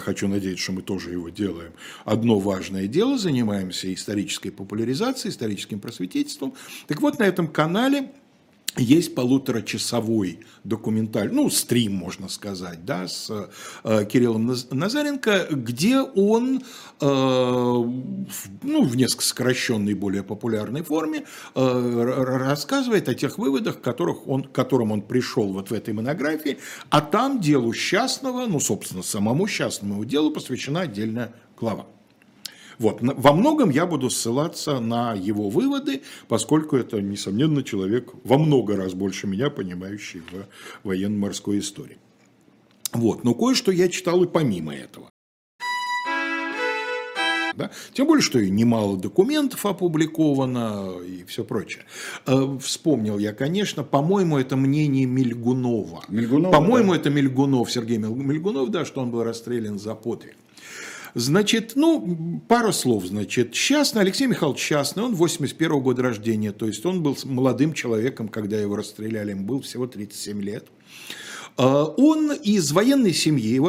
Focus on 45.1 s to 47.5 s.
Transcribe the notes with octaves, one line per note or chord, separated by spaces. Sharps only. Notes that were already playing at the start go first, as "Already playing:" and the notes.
B5
C#4 E4
A4 B4
E4 G5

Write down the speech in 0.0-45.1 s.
хочу надеяться, что мы тоже его делаем, одно важное дело, занимаемся исторической популяризацией, историческим просветительством. Так вот, на этом канале есть полуторачасовой документальный, ну, стрим, можно сказать, да, с э, Кириллом Назаренко, где он, э, ну, в несколько сокращенной, более популярной форме, э, рассказывает о тех выводах, которых он, к которым он пришел вот в этой монографии, а там делу счастного, ну, собственно, самому счастному делу посвящена отдельная глава. Вот. Во многом я буду ссылаться на его выводы, поскольку это, несомненно, человек во много раз больше меня, понимающий в военно-морской истории. Вот, но кое-что я читал и помимо этого,